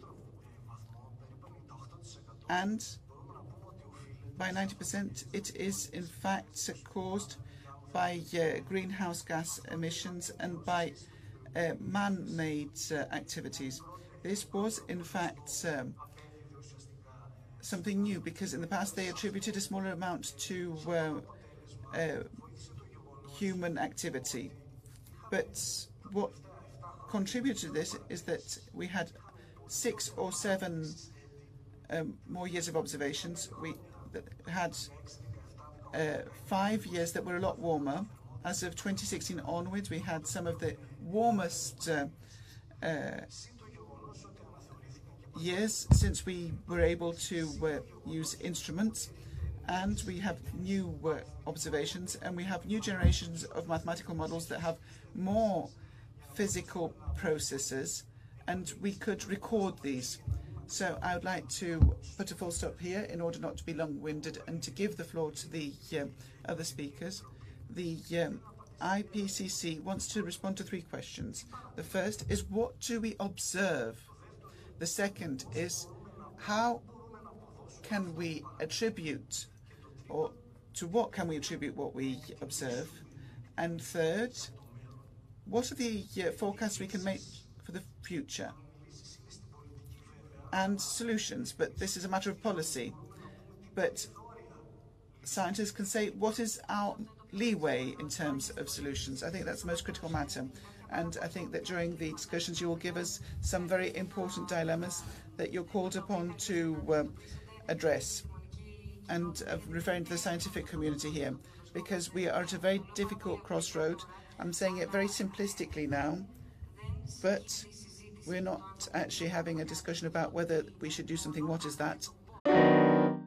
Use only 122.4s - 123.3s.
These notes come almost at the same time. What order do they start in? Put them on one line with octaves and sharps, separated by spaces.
D4 F#4 F#3 D#3 B3